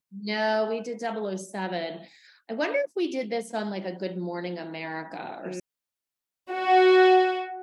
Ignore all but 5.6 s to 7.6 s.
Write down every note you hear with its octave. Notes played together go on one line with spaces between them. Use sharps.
F#4